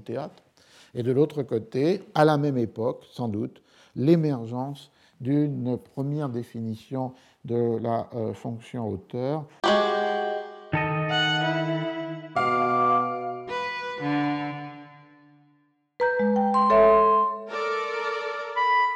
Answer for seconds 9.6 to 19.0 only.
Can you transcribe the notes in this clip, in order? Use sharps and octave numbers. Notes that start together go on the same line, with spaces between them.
G#3 F#4 G4
D#3 A4 D#5
F#5
E4
B2 F5 D6
B4
D3
B4 A#5 G6
G#3
G5
C6
A4 C#5 E5
A4 A#4 D5
B5